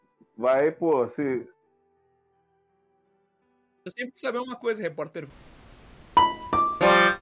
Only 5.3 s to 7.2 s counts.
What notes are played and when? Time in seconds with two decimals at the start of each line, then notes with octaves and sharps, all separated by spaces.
6.17 B5
6.53 D6
6.81 F3 G3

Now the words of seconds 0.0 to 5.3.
Vai, pô, se. Eu sempre quis saber uma coisa, repórter